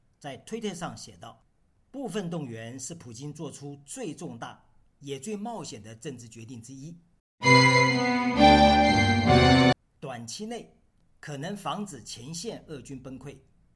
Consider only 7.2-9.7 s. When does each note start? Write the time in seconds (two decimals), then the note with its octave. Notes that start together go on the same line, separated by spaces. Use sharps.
7.43 C3 B4 B5 C7
7.88 B3
8.36 D2 D4 G5
8.83 G1 A#2 G5 C7
9.25 E2 C3 F#4 D5 F#5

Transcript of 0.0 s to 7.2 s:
在推特上写道：“部分动员是普京做出最重大也最冒险的政治决定之一。